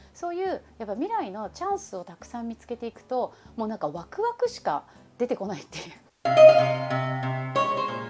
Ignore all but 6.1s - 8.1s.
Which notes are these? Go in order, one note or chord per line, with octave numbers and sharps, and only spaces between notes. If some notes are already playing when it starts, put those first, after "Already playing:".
C3 F5
D#5
F5
C3
C3
C3
G#3 C#5
C5
A#2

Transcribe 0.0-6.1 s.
そういうやっぱ未来のチャンスをたくさん見つけていくともうなんかワクワクしか出てこないってい